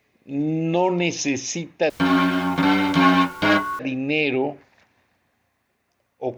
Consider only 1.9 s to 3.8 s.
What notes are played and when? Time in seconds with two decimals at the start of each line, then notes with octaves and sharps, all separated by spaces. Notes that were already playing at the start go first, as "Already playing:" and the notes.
2.00 F2
2.58 F2
2.63 F#2
2.95 F2
3.42 G2